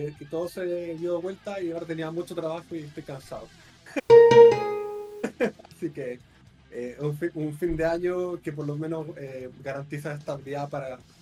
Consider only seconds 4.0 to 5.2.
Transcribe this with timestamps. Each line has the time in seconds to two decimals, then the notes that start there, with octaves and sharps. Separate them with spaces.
4.10 A#4
4.31 A#4
4.52 G#4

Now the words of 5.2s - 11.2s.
Así que eh, un, fin, de año que por lo menos eh, garantiza estabilidad para